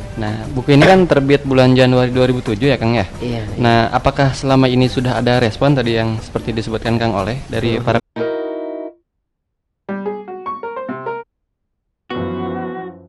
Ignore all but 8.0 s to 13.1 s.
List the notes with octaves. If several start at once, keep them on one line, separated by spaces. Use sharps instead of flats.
D#4 E4 F#4 G#4 A#4 D#5
G3
G#4
F#4
C#6
A#4
C5
C3
A#4
F#2 E3 F3 B3 F#4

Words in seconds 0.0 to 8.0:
Nah, buku ini kan terbit bulan Januari 2007 ya, Kang ya. iya iya. Nah, apakah selama ini sudah ada respon tadi yang seperti disebutkan Kang Oleh dari para